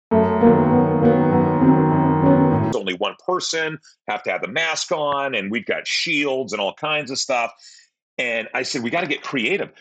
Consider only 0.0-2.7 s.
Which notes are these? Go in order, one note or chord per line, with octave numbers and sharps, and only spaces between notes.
F#2 A3
D#3 F#3 A#3 B3
F#2 B3
D#3 F#3 A#3 B3
F#2 B3
D#3 F#3 B3 C4
F#2 C4
D#3 F#3 B3 C#4
A2